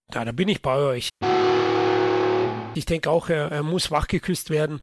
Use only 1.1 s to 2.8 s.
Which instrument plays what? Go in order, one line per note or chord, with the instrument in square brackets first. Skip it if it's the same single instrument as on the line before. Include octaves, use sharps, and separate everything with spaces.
[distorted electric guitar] A2 F#4